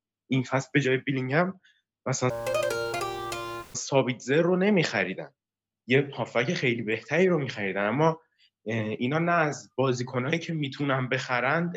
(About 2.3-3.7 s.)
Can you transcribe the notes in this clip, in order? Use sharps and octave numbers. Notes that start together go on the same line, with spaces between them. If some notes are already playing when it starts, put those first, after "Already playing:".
Already playing: A#2
C5
D#5
C5
A#4
F4
G4
F4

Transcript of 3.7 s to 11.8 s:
سابیتزر رو نمیخریدن. یه هافک خیلی بهتری رو میخریدن اما اینا نه از بازیکنهایی که می‌تونن بخرند